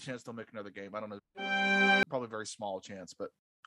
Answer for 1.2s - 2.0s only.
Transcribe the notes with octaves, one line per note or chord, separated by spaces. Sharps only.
G3 C4 G5